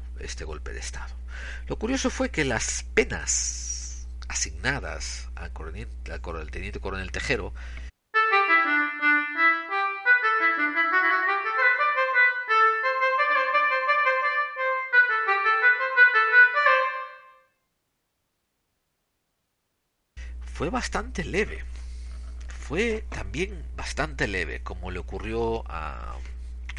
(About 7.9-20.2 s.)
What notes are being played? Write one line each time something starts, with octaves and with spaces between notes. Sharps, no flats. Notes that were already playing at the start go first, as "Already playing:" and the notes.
A4
G4
E4
D4
D4
E4
G4
B4
A4
E4
D4
E4
F#4
E4
F#4
G4
A4
C5
B4
D5
C5
B4
A4
C5
C5
D5
D5
C5
D5
C5
D5
C5
D5
C5
B4
A4
G4
A4
B4
C5
B4
A4
B4
D5
C5